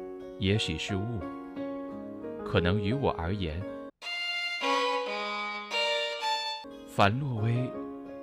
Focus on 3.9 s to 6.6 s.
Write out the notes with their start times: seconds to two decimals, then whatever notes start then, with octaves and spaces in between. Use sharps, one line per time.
4.01 F5
4.61 C#4 B4
5.05 G#3
5.71 A#4 D5
6.21 A5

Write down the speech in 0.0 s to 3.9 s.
也许是物。可能于我而言，